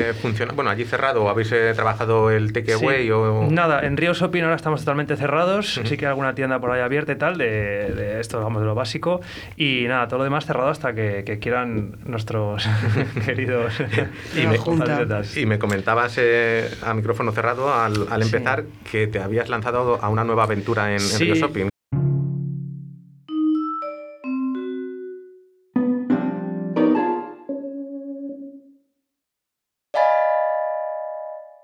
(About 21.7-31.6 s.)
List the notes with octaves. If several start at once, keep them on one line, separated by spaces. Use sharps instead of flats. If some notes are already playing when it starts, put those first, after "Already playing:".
C#3 F3
D#4
E6
D5
C4
F#4
B3
F3 G3 C4 D4
B3 D#4 G4 A#4 C#5 D5
F4 G#4 A5
C#4
D5 D#5 F5 G#5 B5 A6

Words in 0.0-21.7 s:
funcionando? Bueno, allí cerrado, ¿habéis eh, trabajado el takeaway Sí. o...? Nada, en Río Shopping ahora estamos totalmente cerrados. Sí que hay alguna tienda por ahí abierta y tal, de, de esto, vamos, de lo básico. Y nada, todo lo demás cerrado hasta que, que quieran nuestros queridos Y me, y me comentabas eh, a micrófono cerrado al, al Sí. empezar que te habías lanzado a una nueva aventura en, en Río Shopping.